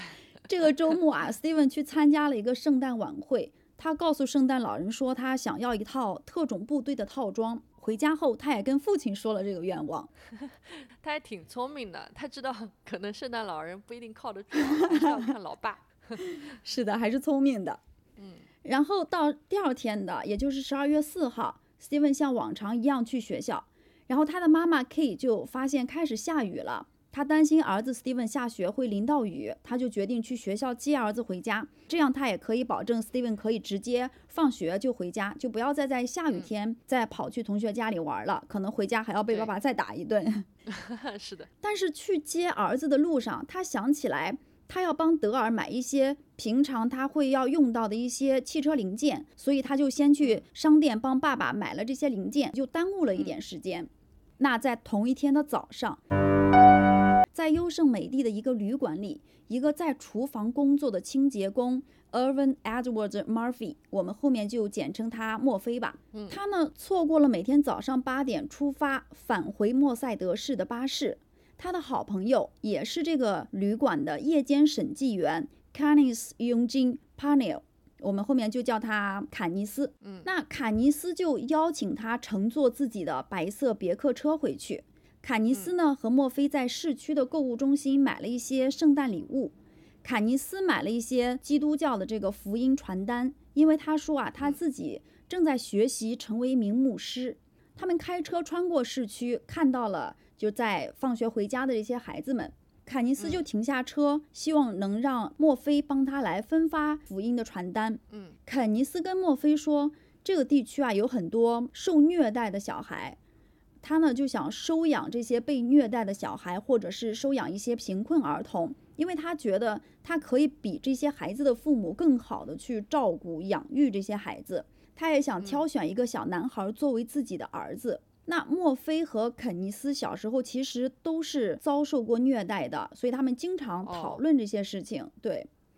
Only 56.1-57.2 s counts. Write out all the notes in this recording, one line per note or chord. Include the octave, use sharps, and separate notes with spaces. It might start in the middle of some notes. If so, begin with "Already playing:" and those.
Already playing: G1 G2 D3
F#5